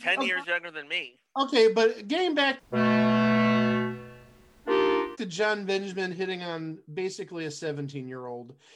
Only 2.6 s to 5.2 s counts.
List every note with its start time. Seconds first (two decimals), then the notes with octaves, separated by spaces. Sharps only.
2.73 B2 A3
4.67 A#3 D4 D#4 F4 G4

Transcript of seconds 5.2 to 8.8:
to Jon Benjamin hitting on basically a 17 year old.